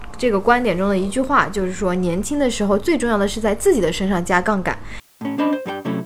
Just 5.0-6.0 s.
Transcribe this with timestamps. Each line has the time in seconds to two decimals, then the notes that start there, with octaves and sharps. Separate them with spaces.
5.21 A2 C#4
5.38 C#4 D4 C5 D#5 A5 B5
5.53 C5
5.66 G2 G3 A4 G5
5.85 C3 F#3 A3 C#4 E4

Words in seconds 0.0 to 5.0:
这个观点中的一句话，就是说年轻的时候最重要的是在自己的身上加杠杆。